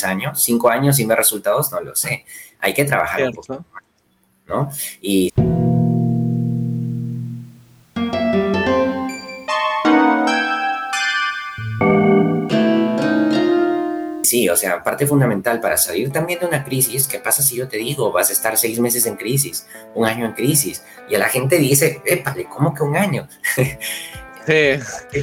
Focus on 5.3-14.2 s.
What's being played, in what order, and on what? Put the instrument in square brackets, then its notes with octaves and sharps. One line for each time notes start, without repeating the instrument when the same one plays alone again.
[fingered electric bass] B2 E3 A#3
[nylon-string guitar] A#3
E5
G3
A4
C4
[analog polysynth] D7
D#5 A5 C6 C#6
A#3 C#4 D#4 B4 F#5
G5 E6 G6 G#6
D6 F#6 G6 A6 C7 D#7
[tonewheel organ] A2
E3 G#3 A#3 D4 G4 F#5
[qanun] B2 A3 E4
C#4 D#4
F4 A#5 C6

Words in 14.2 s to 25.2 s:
sí, o sea, parte fundamental para salir también de una crisis, ¿qué pasa si yo te digo, vas a estar seis meses en crisis, un año en crisis? Y a la gente dice, épale, ¿cómo que un año? sí. Hay que